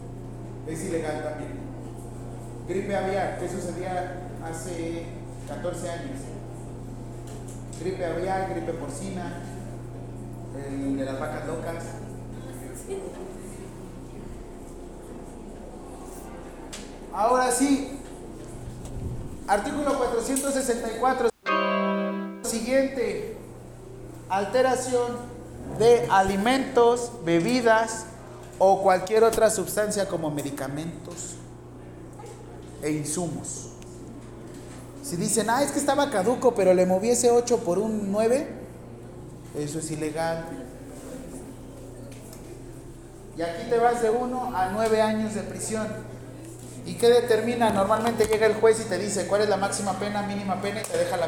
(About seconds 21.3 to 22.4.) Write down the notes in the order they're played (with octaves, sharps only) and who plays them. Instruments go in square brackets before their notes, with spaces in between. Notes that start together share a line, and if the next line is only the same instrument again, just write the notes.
[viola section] G3 E4 [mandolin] C5 C#5 D#5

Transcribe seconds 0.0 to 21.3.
es ilegal también. Gripe aviar, ¿qué sucedía hace 14 años? Gripe aviar, gripe porcina, de las vacas locas. Ahora sí, artículo 464,